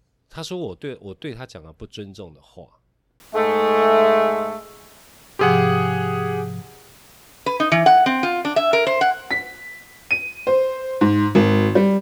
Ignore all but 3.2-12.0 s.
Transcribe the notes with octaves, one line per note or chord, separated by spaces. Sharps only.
G#2 G#3 A3
G#2 C3 F3 G4 G#4 F#5
B4
D#4
E3
F#5
C4
F4
D4
E5
A#4
C5
F#5
B6
D#7
C5
G#2
G#1
G3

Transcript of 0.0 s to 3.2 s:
他说我对我对他讲了不尊重的话